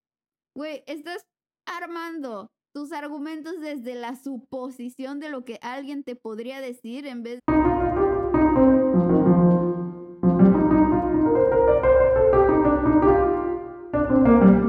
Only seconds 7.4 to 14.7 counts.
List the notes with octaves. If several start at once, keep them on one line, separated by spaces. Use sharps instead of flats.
D#4
F4
F4
G4
F4
D#4
C4
F3
D#3
F3
F3
G3
D#4
D#4
F4
D#4
A#4
C5
A#4
D5
C5
C5
A4
G4
D#4
D4
D#4
G4
F4
D4
C4
A#3
G3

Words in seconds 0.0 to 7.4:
güey, estás armando tus argumentos desde la suposición de lo que alguien te podría decir en vez